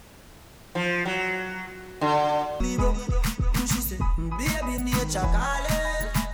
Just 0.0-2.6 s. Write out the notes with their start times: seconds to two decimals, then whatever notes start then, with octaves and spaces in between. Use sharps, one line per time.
0.75 F3
1.05 F#3
2.01 D3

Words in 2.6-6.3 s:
broke. And she said, mm, baby, nature calling.